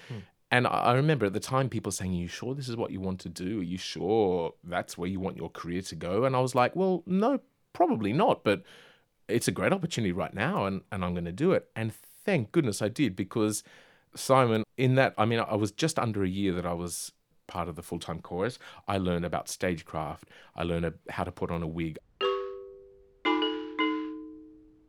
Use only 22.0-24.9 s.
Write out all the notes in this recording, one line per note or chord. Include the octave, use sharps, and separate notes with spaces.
G4 B4 C#6
D#4 F4 A4 G#5 B5
A4
D#4 A4